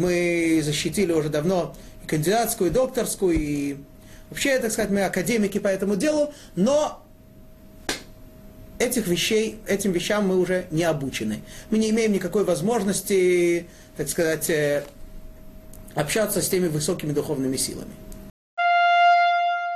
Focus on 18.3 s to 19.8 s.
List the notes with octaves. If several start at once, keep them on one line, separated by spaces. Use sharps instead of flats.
F5